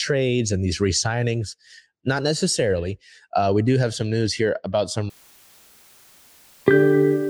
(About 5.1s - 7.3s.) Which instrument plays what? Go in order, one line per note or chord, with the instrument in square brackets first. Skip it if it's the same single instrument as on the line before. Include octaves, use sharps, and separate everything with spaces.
[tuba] D3 [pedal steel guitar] G4 G6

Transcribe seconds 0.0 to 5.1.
trades and these re-signings. Not necessarily. Uh, we do have some news here about some